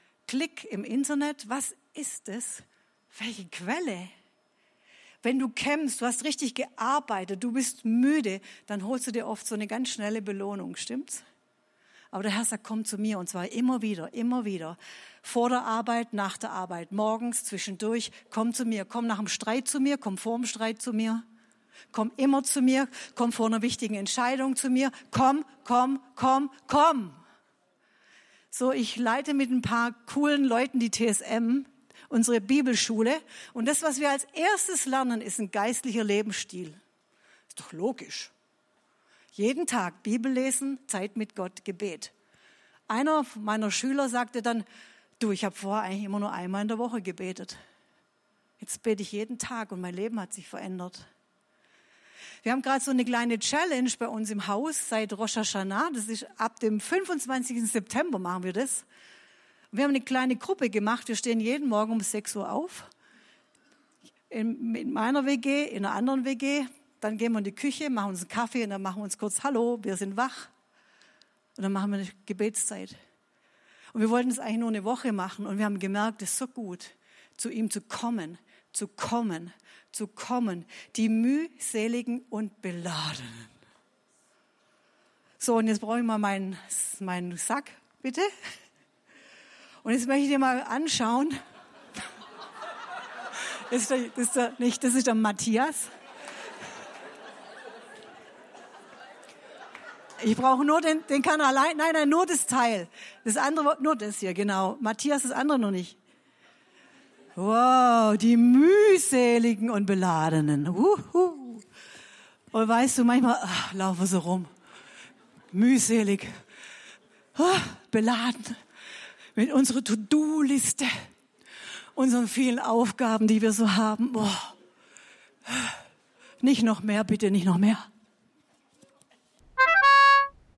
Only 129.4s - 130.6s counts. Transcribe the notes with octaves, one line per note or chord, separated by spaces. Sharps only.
C5
E5
G5
C#5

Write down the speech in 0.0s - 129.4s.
Klick im Internet? Was ist es? Welche Quelle? Wenn du kämpfst, du hast richtig gearbeitet, du bist müde, dann holst du dir oft so eine ganz schnelle Belohnung, stimmt's? Aber der Herr sagt, komm zu mir und zwar immer wieder, immer wieder. Vor der Arbeit, nach der Arbeit, morgens, zwischendurch, komm zu mir, komm nach dem Streit zu mir, komm vor dem Streit zu mir. Komm immer zu mir, komm vor einer wichtigen Entscheidung zu mir. Komm, komm, komm, komm. So, ich leite mit ein paar coolen Leuten die TSM, unsere Bibelschule. Und das, was wir als erstes lernen, ist ein geistlicher Lebensstil. Ist doch logisch. Jeden Tag Bibel lesen, Zeit mit Gott, Gebet. Einer meiner Schüler sagte dann, du, ich habe vorher eigentlich immer nur einmal in der Woche gebetet. Jetzt bete ich jeden Tag und mein Leben hat sich verändert. Wir haben gerade so eine kleine Challenge bei uns im Haus seit Rosh Hashanah. Das ist ab dem 25. September machen wir das. Wir haben eine kleine Gruppe gemacht. Wir stehen jeden Morgen um 6 Uhr auf. In, in meiner WG, in einer anderen WG. Dann gehen wir in die Küche, machen uns einen Kaffee und dann machen wir uns kurz Hallo, wir sind wach. Und dann machen wir eine Gebetszeit. Und wir wollten es eigentlich nur eine Woche machen und wir haben gemerkt, es ist so gut, zu ihm zu kommen, zu kommen, zu kommen, die mühseligen und beladenen. So, und jetzt brauche ich mal meinen, meinen Sack, bitte. Und jetzt möchte ich dir mal anschauen. Das ist der, das ist der, nicht, das ist der Matthias. Ich brauche nur den, den kann allein, nein, nein, nur das Teil. Das andere, nur das hier, genau. Matthias, das andere noch nicht. Wow, die mühseligen und beladenen. Uhu. Und weißt du, manchmal ach, laufen so rum. Mühselig. Ah, beladen. Mit unserer To-Do-Liste. Unseren vielen Aufgaben, die wir so haben. Boah. Nicht noch mehr, bitte, nicht noch mehr.